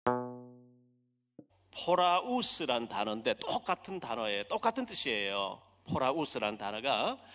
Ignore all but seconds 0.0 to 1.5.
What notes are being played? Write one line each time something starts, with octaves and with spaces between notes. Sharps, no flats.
B2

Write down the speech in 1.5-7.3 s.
포라우스란 단어인데 똑같은 단어예요. 똑같은 뜻이에요. 포라우스란 단어가